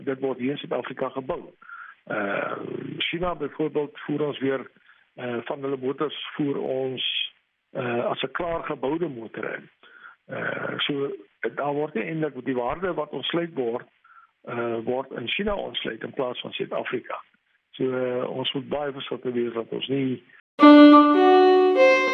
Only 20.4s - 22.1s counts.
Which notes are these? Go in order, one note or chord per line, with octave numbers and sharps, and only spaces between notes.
D4
F#4
C5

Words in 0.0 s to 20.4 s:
Dit word hier in Suid-Afrika gebou. Eh uh, China byvoorbeeld voer ons weer eh uh, van hulle motors voer ons uh, as 'n klaar geboude motor in. Uh so daar word eintlik die waarde wat ontsluit word uh word in China ontsluit in plaas van Suid-Afrika. So uh, ons moet baie versigtig wees dat ons nie